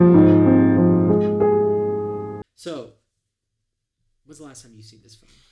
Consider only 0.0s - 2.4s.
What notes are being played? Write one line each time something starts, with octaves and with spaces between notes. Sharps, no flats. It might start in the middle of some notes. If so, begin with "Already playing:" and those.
Already playing: F3
G#2
C4
F3
G#3
G#4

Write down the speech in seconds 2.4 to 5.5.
So, when's the last time you've seen this